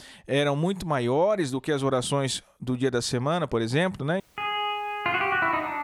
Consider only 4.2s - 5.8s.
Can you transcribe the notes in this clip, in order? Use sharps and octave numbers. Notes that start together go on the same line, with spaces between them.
G#4
F4
F#4
G4
F#4
E4
D#4
D4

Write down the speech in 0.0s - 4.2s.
eram muito maiores do que as orações do dia da semana, por exemplo, né?